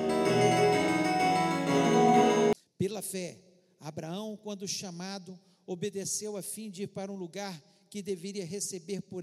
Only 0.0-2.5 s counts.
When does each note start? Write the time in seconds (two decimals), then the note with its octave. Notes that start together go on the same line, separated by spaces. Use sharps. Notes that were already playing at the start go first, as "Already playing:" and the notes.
Already playing: D#2 D#3 F#3
0.10 E4
0.25 E2 B2 F#3 F#4
0.41 G#4
0.52 E4
0.57 F#4
0.73 F#2 E3 D#4
0.88 D#4
1.05 F#4
1.20 F#2 E3 F#4
1.35 E4
1.51 C#4
1.67 E2 C#3 F#3 C#4
1.76 B3
1.85 A#3
1.94 B3
2.09 B3
2.14 C#2 C#3 E3 A#3
2.30 A#3